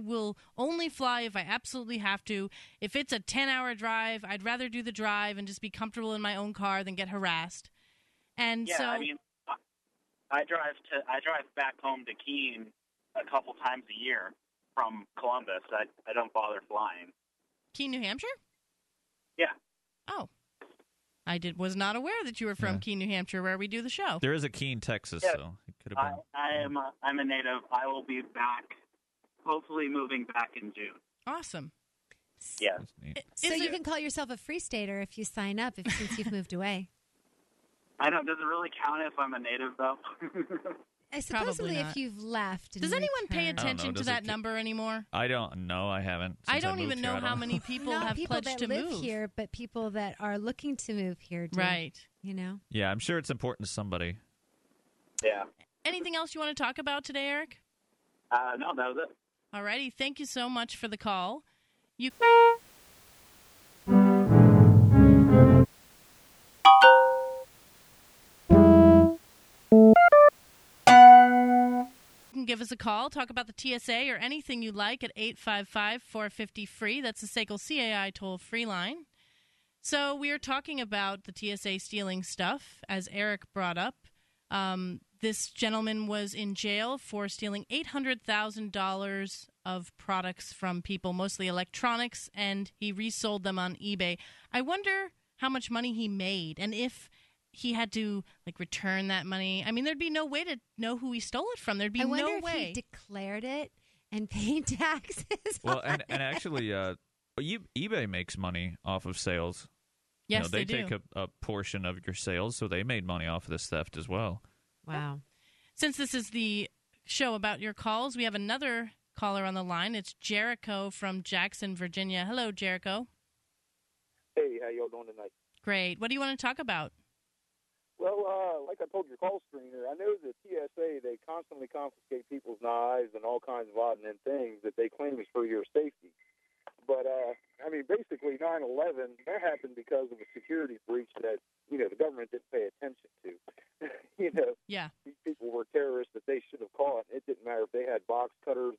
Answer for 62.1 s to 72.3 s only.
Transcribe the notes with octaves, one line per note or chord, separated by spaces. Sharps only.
A#4
G3 B3
A#1 G#2 B2 D3 E3 G#3
B2
D2 G3 G#3 C#4
F#1 C3 G#3 A3 C4
G5 B5 C#6 D#6
C5 A#5 F#6 G7
F2 G3 G#3 E4
A3
F5
D5
B3 F#5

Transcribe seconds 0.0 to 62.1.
will only fly if I absolutely have to. If it's a 10-hour drive, I'd rather do the drive and just be comfortable in my own car than get harassed. And Yeah, so I mean, I, I drive to I drive back home to Keene a couple times a year from Columbus. I I don't bother flying. Keene, New Hampshire? Yeah, Oh. I did was not aware that you were from Yeah. Keene, New Hampshire where we do the show. there is a Keene, Texas, Yeah. so it could have I been. I am a, I'm a native. I will be back. Hopefully, moving back in June. Awesome. Yeah. That's. So you it- can call yourself a free stater if you sign up, if since you've moved away. I don't. Does it really count if I'm a native though? I supposedly if you've left. Does anyone pay returned. I know, attention to does that it- number anymore? I don't know. I haven't. I Since don't moved even here, know I how don't many people Not have people pledged that to live move. here, but people that are looking to move here. Do, Right. You know. Yeah, I'm sure it's important to somebody. yeah. Anything else you want to talk about today, Eric? Uh, no, that was it. Alrighty, thank you so much for the call. You